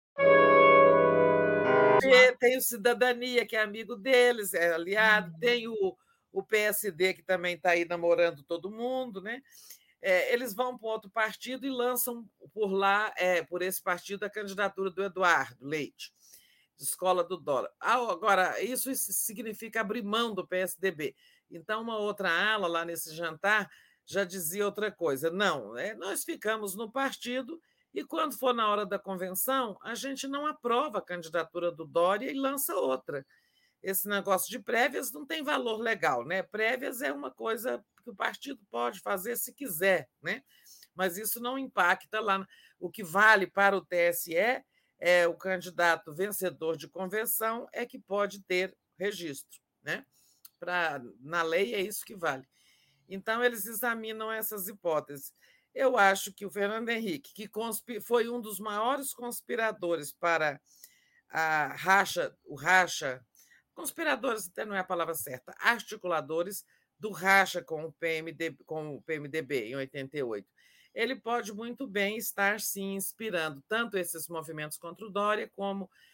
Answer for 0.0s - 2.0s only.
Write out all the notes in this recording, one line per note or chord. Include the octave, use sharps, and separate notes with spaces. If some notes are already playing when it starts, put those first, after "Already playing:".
G2 E3 G#3 C#5
B4
C3 D#3 G#3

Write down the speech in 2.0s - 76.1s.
PMDB, lá. Tem o Cidadania, que é amigo deles, é aliado, uhum. tem o, o PSD, que também está aí namorando todo mundo, né? É, eles vão para outro partido e lançam por lá, é, por esse partido, a candidatura do Eduardo Leite escola do dólar. Agora, isso significa abrir mão do PSDB. Então, uma outra ala lá nesse jantar já dizia outra coisa. Não, é, nós ficamos no partido e, quando for na hora da convenção, a gente não aprova a candidatura do Dória e lança outra. Esse negócio de prévias não tem valor legal, né? Prévias é uma coisa que o partido pode fazer se quiser, né? mas isso não impacta lá. O que vale para o TSE é o candidato vencedor de convenção é que pode ter registro. Né? Pra, na lei é isso que vale. Então, eles examinam essas hipóteses. Eu acho que o Fernando Henrique, que foi um dos maiores conspiradores para a racha, o racha, conspiradores até não é a palavra certa, articuladores do racha com o PMDB, com o PMDB em 88. Ele pode muito bem estar se inspirando tanto esses movimentos contra o Dória como